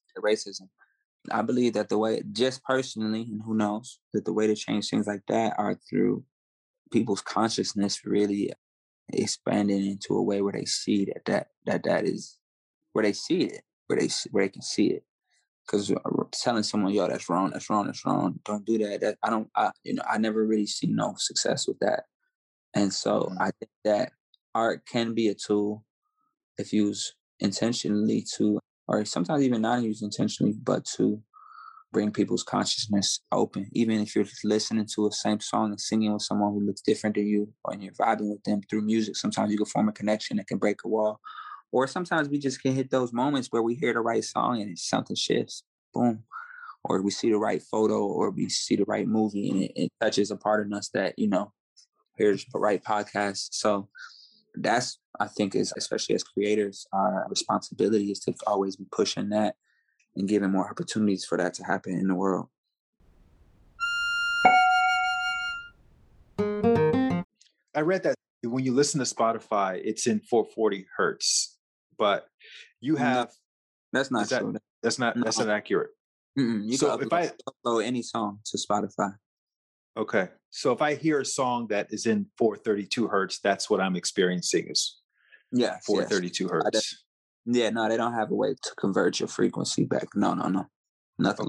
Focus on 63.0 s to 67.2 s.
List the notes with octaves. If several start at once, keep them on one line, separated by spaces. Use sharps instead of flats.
F6
F#5
G#3
A#3
D#3
C4
F3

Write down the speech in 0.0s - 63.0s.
racism, I believe that the way, just personally, and who knows, that the way to change things like that are through people's consciousness really expanding into a way where they see that that that, that is where they see it, where they where they can see it. Because telling someone, "Yo, that's wrong, that's wrong, that's wrong," don't do that. that I don't, I, you know, I never really see no success with that. And so mm-hmm. I think that art can be a tool if used intentionally to, or sometimes even not used intentionally, but to bring people's consciousness open. Even if you're just listening to a same song and singing with someone who looks different than you, or you're vibing with them through music, sometimes you can form a connection that can break a wall. Or sometimes we just can hit those moments where we hear the right song and something shifts. Boom. Or we see the right photo or we see the right movie and it, it touches a part of us that, you know, here's the right podcast. So that's I think is especially as creators, our responsibility is to always be pushing that and giving more opportunities for that to happen in the world.